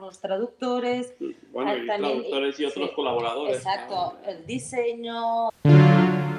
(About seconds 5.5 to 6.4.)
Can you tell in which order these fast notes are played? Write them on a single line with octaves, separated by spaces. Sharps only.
D3 F4 F#3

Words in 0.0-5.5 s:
con los traductores. Bueno, y traductores y otros colaboradores. Exacto, el diseño,